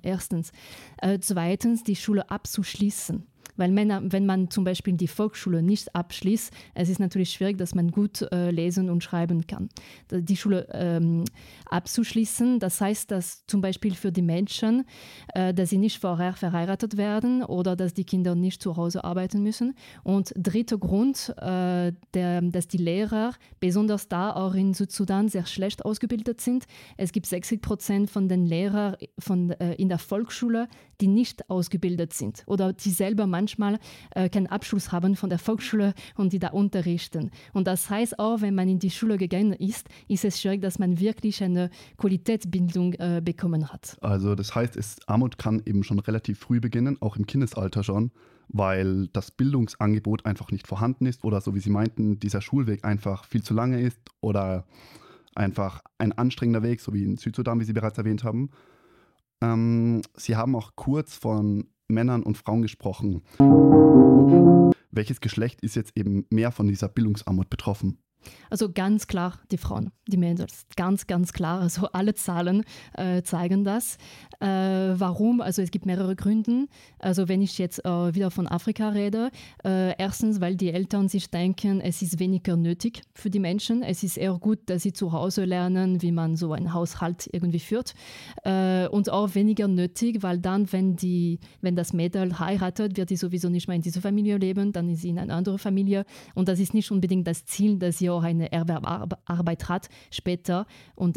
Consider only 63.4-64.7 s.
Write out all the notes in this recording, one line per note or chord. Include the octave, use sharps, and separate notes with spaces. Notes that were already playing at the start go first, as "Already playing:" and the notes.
Already playing: C#3
D#3
D#3
C3
C#3
F3
F3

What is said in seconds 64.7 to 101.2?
Welches Geschlecht ist jetzt eben mehr von dieser Bildungsarmut betroffen? Also ganz klar die Frauen, die Mädels, ganz, ganz klar. Also alle Zahlen äh, zeigen das. Äh, warum? Also es gibt mehrere Gründe. Also wenn ich jetzt äh, wieder von Afrika rede, äh, erstens, weil die Eltern sich denken, es ist weniger nötig für die Menschen. Es ist eher gut, dass sie zu Hause lernen, wie man so einen Haushalt irgendwie führt. Äh, und auch weniger nötig, weil dann, wenn, die, wenn das Mädel heiratet, wird sie sowieso nicht mehr in dieser Familie leben, dann ist sie in eine andere Familie. Und das ist nicht unbedingt das Ziel, dass sie auch eine Erwerbarbeit hat später und